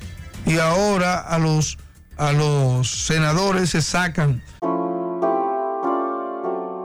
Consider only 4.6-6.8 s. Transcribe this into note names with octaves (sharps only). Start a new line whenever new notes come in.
F3 A3 C#4 E4
A3 C4 E4 G4
C#4 F4 A4 D5
F#3 A3 C4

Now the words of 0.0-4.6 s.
Y ahora a los, a los senadores se sacan